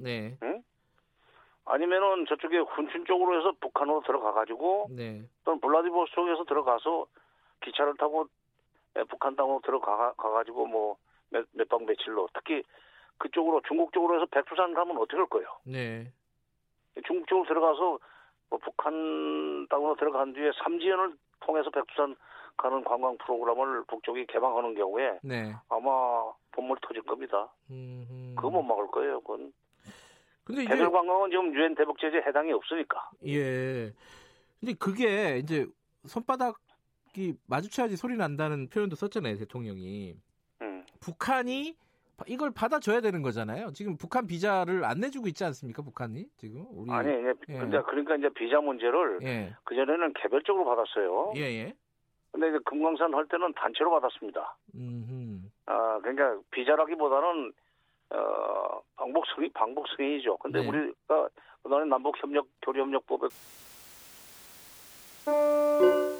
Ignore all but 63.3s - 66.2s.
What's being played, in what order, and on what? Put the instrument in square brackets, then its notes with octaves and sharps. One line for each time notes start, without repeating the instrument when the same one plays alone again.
[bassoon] D4
[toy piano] F#4 C5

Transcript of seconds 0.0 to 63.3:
네. 아니면은 저쪽에 훈춘 쪽으로 해서 북한으로 들어가 가지고 네. 또는 블라디보스톡에서 들어가서 기차를 타고 에, 북한 땅으로 들어가 가지고 뭐몇 박 며칠로 특히 그쪽으로 중국 쪽으로 해서 백두산 가면 어떻게 할 거예요? 네. 중국 쪽으로 들어가서 뭐 북한 땅으로 들어간 뒤에 삼지연을 통해서 백두산 가는 관광 프로그램을 북쪽이 개방하는 경우에 네. 아마 본물 터질 겁니다. 음. 그거 못 막을 거예요. 그건 근데 이제 개별 관광은 지금 유엔 대북 제재 해당이 없으니까. 예. 근데 그게 이제 손바닥 이 마주쳐야지 소리 난다는 표현도 썼잖아요, 대통령이. 음. 북한이 이걸 받아줘야 되는 거잖아요. 지금 북한 비자를 안 내주고 있지 않습니까, 북한이 지금 우리 아니 예. 근데 그러니까 이제 비자 문제를 예, 그 전에는 개별적으로 받았어요. 예, 예. 근데 이제 금강산 할 때는 단체로 받았습니다. 음, 아 그러니까 비자라기보다는 어 방북 승인 방북 승인이죠. 근데 네. 우리가 그다음에 남북 협력 교류 협력법에